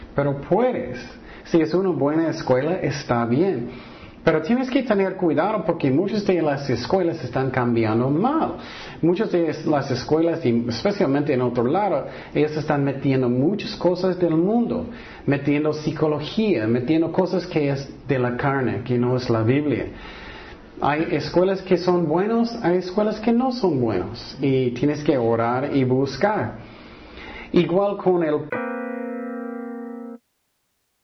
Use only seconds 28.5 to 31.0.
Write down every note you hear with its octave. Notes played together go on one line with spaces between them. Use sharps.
A#3 C4 D#4 G4 A#4 B4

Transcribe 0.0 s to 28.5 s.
pero puedes si es una buena escuela, está bien. Pero tienes que tener cuidado porque muchas de las escuelas están cambiando mal. Muchas de las escuelas, especialmente en otro lado, ellas están metiendo muchas cosas del mundo, metiendo psicología, metiendo cosas que es de la carne, que no es la Biblia. Hay escuelas que son buenos, hay escuelas que no son buenos y tienes que orar y buscar. Igual con el,